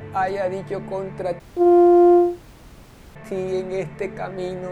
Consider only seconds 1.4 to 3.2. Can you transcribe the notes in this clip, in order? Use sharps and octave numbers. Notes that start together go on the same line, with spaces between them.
F4